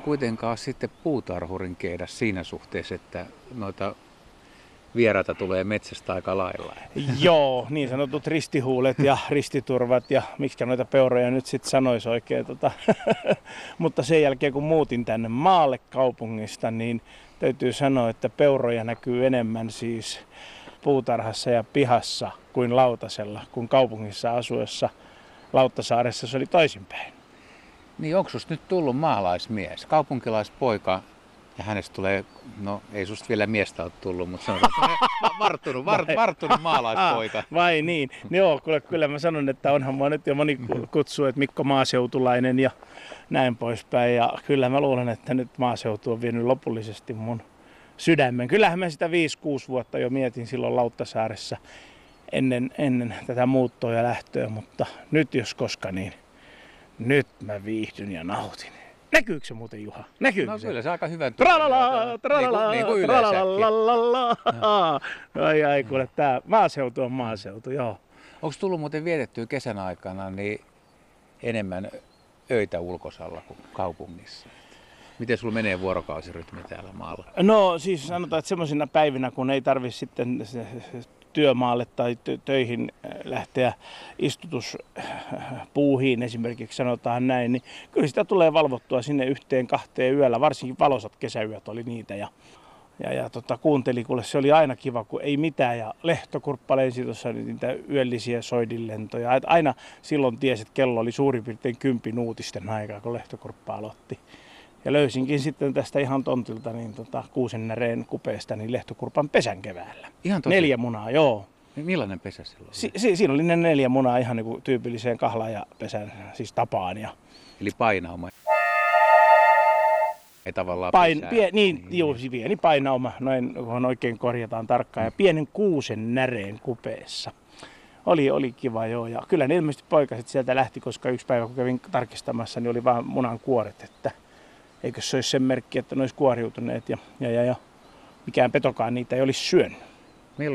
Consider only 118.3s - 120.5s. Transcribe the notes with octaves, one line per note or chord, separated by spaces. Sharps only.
D5 D#5 F5 A5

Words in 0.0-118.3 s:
kuitenkaan sitten puutarhurin keidä siinä suhteessa, että noita vieraita tulee metsästä aika lailla. Joo, niin sanotut ristihuulet ja ristiturvat ja miksi noita peuroja nyt sitten sanoisi oikein. Tota. Mutta sen jälkeen kun muutin tänne maalle kaupungista, niin täytyy sanoa, että peuroja näkyy enemmän siis puutarhassa ja pihassa kuin lautasella, kun kaupungissa asuessa Lauttasaaressa se oli toisinpäin. Niin onko nyt tullut maalaismies, kaupunkilaispoika, ja hänestä tulee, no ei susta vielä miestä ole tullut, mutta se on varttunut, var, varttunut maalaispoika. Vai niin? Joo, kyllä, kyllä mä sanon, että onhan mua nyt jo moni kutsu, että Mikko Maaseutulainen ja näin poispäin. Ja kyllä mä luulen, että nyt maaseutu on vienyt lopullisesti mun sydämen. Kyllähän mä sitä 5-6 vuotta jo mietin silloin Lauttasaaressa ennen, ennen tätä muuttoa ja lähtöä, mutta nyt jos koska niin, nyt mä viihdyn ja nautin. Näkyykö se muuten Juha? Näkyykö no, se? kyllä se aika hyvän Tralala, tralala, niin kuin, niin kuin Ai ai, kuule, tää maaseutu on maaseutu, joo. Onko tullut muuten vietettyä kesän aikana niin enemmän öitä ulkosalla kuin kaupungissa? Miten sulla menee vuorokausirytmi täällä maalla? No siis sanotaan, että semmoisina päivinä, kun ei tarvi sitten työmaalle tai töihin äh, lähteä istutuspuuhiin esimerkiksi sanotaan näin, niin kyllä sitä tulee valvottua sinne yhteen kahteen yöllä, varsinkin valosat kesäyöt oli niitä ja ja, ja tota, kuunteli, kuule se oli aina kiva, kun ei mitään. Ja lehtokurppa lensi tuossa niitä yöllisiä soidinlentoja. Et aina silloin tiesi, että kello oli suurin piirtein kympin uutisten aikaa, kun lehtokurppa aloitti. Ja löysinkin sitten tästä ihan tontilta niin tota, kuusennäreen kupeesta niin lehtokurpan pesän keväällä. Ihan tosi. Neljä munaa, joo. Millainen pesä silloin? Si- si- siinä oli ne neljä munaa ihan niin kuin tyypilliseen kahlaajapesän siis tapaan. Ja Eli painauma